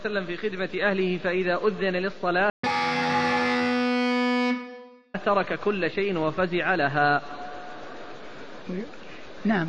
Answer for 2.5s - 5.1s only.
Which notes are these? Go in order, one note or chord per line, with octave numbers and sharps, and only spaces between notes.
B3 G#5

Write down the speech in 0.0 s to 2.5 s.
وسلم في خدمة أهله فإذا أذن للصلاة